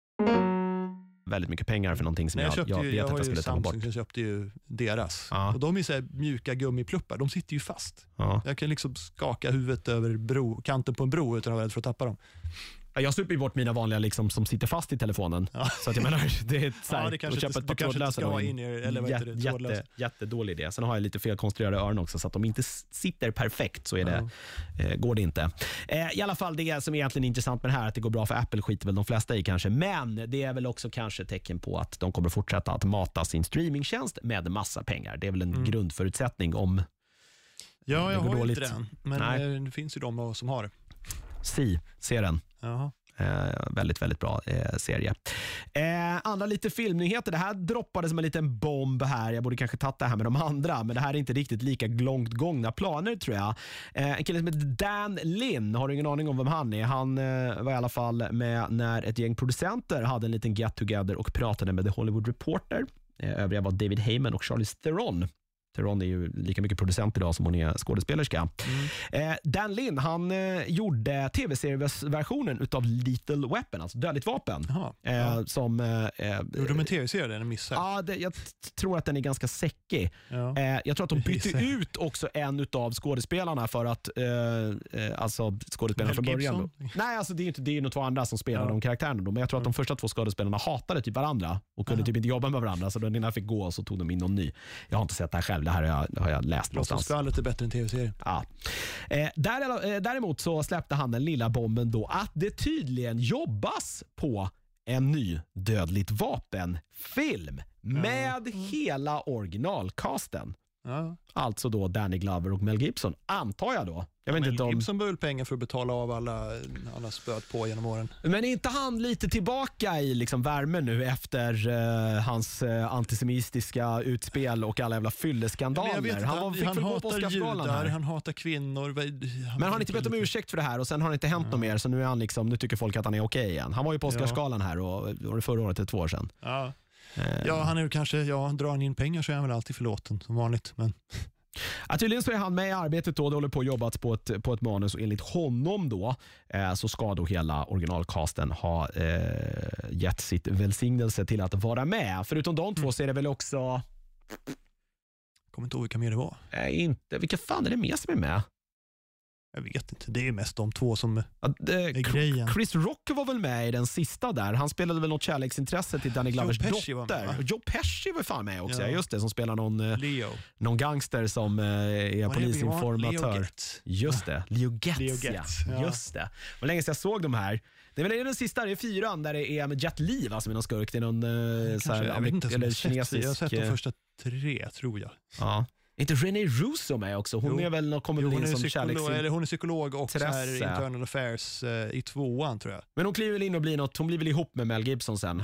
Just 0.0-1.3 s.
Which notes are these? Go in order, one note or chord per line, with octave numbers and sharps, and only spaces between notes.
G#3
A#3
F#3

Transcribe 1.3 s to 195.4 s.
väldigt mycket pengar för någonting som Nej, jag, jag, jag ju, vet jag att jag skulle ta bort. Jag köpte ju deras. Ja. Och de är så här mjuka gummipluppar, de sitter ju fast. Ja. Jag kan liksom skaka huvudet över bro, kanten på en bro utan att vara rädd för att tappa dem. Ja, Jag super bort mina vanliga liksom, som sitter fast i telefonen. Ja. Så att jag menar, det är så här, Ja, det kanske att köpa ett par trådlösa ha in i- eller vad det, jätte, trådlösa. jätte, jättedålig idé. Sen har jag lite felkonstruerade öron också, så att de inte sitter perfekt så är det, eh, går det inte. Eh, I alla fall det som är egentligen intressant med det här, att det går bra för Apple skiter väl de flesta i kanske, men det är väl också kanske tecken på att de kommer fortsätta att mata sin streamingtjänst med massa pengar. Det är väl en Mm. grundförutsättning om Ja, Det jag har dåligt. inte den, men Nej. eh, det finns ju de som har det. Si, ser den. Jaha. Eh, väldigt, väldigt bra eh, serie. Eh, andra lite filmnyheter. Det här droppade som en liten bomb här. Jag borde kanske tagit det här med de andra, men det här är inte riktigt lika långt gångna planer tror jag. Eh, en kille som heter Dan Lin, har du ingen aning om vem han är? Han eh, var i alla fall med när ett gäng producenter hade en liten get together och pratade med The Hollywood Reporter. Eh, övriga var David Heyman och Charlize Theron. Theron är ju lika mycket producent idag som hon är skådespelerska. Eh, Dan Lin han eh, gjorde tv-serieversionen utav Lethal Weapon, alltså Dödligt vapen. Eh, Ja. som, eh, eh, Gjorde de en tv-serie den missade? Ja, jag tror att den är ganska säckig. Ja. Jag tror att de bytte ut också en av skådespelarna för att, alltså skådespelarna från början. Då. Nej, alltså det är ju inte, det är ju nog två andra som spelar Ja. de karaktärerna. Då, men jag tror att de första två skådespelarna hatade typ varandra och kunde typ inte jobba med varandra, så den ena fick gå och så tog de in någon ny. Jag har inte sett det här själv, det här har jag, har jag läst någonstans. skvallret är bättre än tv-serien. Ja. Eh, där, eh, däremot så släppte han den lilla bomben då att det tydligen jobbas på en ny Dödligt vapen-film med hela originalcasten. Ja. Alltså då Danny Glover och Mel Gibson, antar jag då. Jag vet Mel inte om... Gibson behöver pengar för att betala av alla han har spöat på genom åren. Men är inte han lite tillbaka i liksom värmen nu efter eh, hans eh, antisemitiska utspel och alla jävla fylleskandaler? Jag vet inte, han han, fick han väl gå på Oscarsgalan här. han hatar kvinnor. Vad- Men han har inte bett om ursäkt för det här och sen har det inte hänt något mer, så nu, är han liksom, nu tycker folk att han är okej igen. Han var ju på Oscarsgalan här och, var det förra året eller två år sedan. Ja. Eh, ja, han är kanske, ja, drar han in pengar så är han väl alltid förlåten som vanligt. Men Ja, tydligen så är han med i arbetet då, det håller på att jobbas på ett, på ett manus och enligt honom då eh, så ska då hela originalcasten ha eh, gett sitt välsignelse till att vara med. Förutom de två så är det väl också, kommer inte ihåg vilka mer det var. eh, inte, vilka fan är det mer som är med? Jag vet inte, det är mest de två som Ja, det, är grejen. Chris Rock var väl med i den sista där. Han spelade väl något kärleksintresse till Danny Glovers Pesci var med, dotter. Joe Pesci var fan med också, Ja. just det, som spelar någon, eh, Leo. någon gangster som eh, är? Leo polisinformatör. Getz. Just det, Leo Getz, Leo ja. Getz, ja. Just det. Var länge sedan jag såg de här. Det är väl den sista, det är fyran, där det är med Jet Li va, som är någon skurk. Det är någon eh, så här, Kanske, jag vet inte, eller kinesisk. Jag har sett de första tre, tror jag. Ja. Inte René Russo med också? Hon Jo. är väl, kommer Jo, väl in som kärleks... eller hon är psykolog och så här internal affairs eh, i tvåan, tror jag. Men hon kliver väl in och blir något, hon blir väl ihop med Mel Gibson sen.